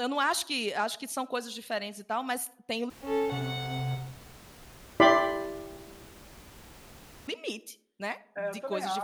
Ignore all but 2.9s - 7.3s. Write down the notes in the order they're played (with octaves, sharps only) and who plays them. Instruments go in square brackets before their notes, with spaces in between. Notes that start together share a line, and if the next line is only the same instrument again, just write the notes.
[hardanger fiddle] C#4 A4
[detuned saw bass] C3 [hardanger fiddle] F#5
[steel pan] E4 G4 D5 B5 C6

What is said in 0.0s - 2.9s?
Eu não acho que acho que são coisas diferentes e tal, mas tem o um